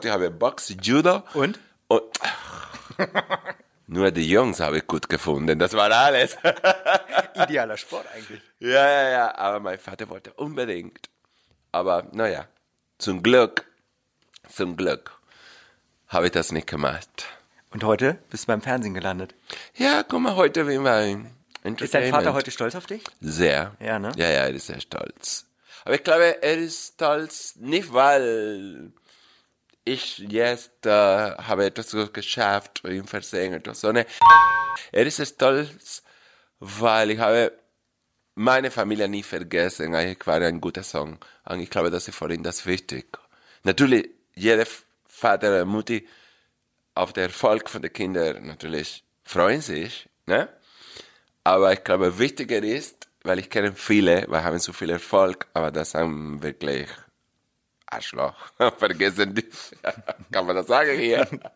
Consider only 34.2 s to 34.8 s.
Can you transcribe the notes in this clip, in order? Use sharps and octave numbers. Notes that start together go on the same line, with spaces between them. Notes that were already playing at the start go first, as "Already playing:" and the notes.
A#5 C#6 G6